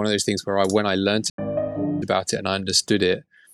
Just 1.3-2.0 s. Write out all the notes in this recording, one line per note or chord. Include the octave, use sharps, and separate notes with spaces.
G#1 D5
D#5
G2 D3 F3 G#3